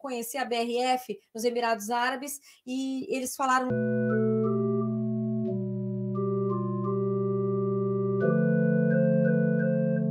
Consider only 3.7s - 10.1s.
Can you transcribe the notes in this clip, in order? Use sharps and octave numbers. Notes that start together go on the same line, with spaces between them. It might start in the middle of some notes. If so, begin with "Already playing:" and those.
Already playing: B2 A3 B4
A4
G4
B2 G3
G4
F4
G4
D3 F3 A3 B4
C5
B4
C5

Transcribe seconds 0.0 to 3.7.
conhecer a BRF nos Emirados Árabes e eles falaram